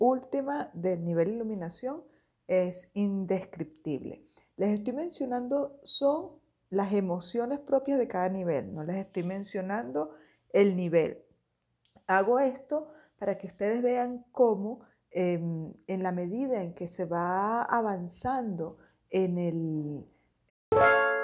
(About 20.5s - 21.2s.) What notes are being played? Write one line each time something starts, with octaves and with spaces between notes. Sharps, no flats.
A4 C#5 F5